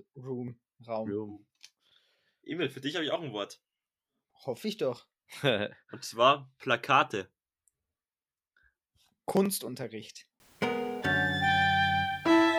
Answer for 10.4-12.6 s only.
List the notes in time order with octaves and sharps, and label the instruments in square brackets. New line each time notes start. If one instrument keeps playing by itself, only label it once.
[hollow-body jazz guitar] G#3 B3 A#4
[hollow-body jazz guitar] F#2 D3 C#4 [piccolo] G6 [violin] A6
[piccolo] G5
[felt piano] E4 [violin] E5 A5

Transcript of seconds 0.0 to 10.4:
Room, Raum. Room. Emil, für dich habe ich auch ein Wort. Hoffe ich doch. Und zwar Plakate. Kunstunterricht.